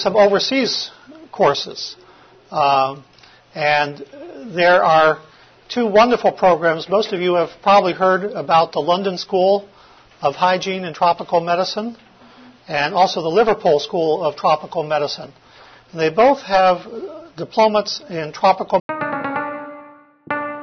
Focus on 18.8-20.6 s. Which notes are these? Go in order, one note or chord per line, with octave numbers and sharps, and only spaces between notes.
D#4
D4
C#4
C#4
D4
D4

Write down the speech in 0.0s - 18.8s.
some overseas courses. Um, and there are two wonderful programs. Most of you have probably heard about the London School of Hygiene and Tropical Medicine and also the Liverpool School of Tropical Medicine. And they both have diplomas in tropical